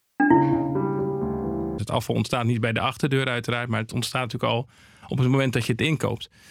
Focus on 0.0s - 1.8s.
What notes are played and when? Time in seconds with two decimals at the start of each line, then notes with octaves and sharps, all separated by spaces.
0.20 D4
0.30 C#3 E4
0.52 C#3
0.75 G3
0.99 G3
1.21 D2
1.44 E3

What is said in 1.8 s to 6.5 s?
Het afval ontstaat niet bij de achterdeur uiteraard, maar het ontstaat natuurlijk al op het moment dat je het inkoopt.